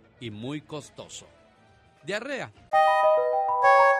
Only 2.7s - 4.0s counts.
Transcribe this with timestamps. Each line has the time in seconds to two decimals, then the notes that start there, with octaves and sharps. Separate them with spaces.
2.73 D#5 G5
2.87 B5
3.03 D#5
3.17 B4
3.33 G5
3.48 B5
3.64 C#5 G5
3.79 A#5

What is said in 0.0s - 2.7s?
y muy costoso. Diarrea,